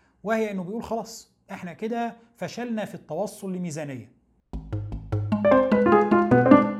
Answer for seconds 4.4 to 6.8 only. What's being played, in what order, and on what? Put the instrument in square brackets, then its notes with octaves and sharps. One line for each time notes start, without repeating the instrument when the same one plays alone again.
[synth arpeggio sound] G#1
G#2
G#1
G#2
G#3
[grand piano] D5
[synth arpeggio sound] C4 [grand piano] C5
[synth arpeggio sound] G#3 [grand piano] B4
[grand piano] F4
[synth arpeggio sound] G#3 [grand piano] G#4
[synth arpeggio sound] G#3 [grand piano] F4
[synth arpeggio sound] B2 [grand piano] B3
[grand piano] C4
[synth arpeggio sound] G#3 [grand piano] D4